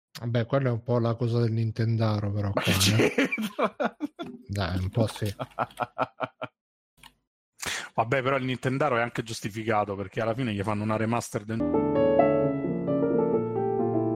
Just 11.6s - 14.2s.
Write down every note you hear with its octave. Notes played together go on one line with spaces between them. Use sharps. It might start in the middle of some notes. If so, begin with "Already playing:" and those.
Already playing: E2 D4
D3 A3 A4
E2 C#5
D3 A3 E5
C#3
F3 A#3
C#3 D5
A#4
F3 A#3
A4
A#2 A4
A3 G4
A#2 F4
E4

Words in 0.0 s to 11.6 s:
Vabbè, quella è un po' la cosa del Nintendaro, però. Qua, eh. Dai, un po' sì. Vabbè, però il Nintendaro è anche giustificato perché alla fine gli fanno una remaster del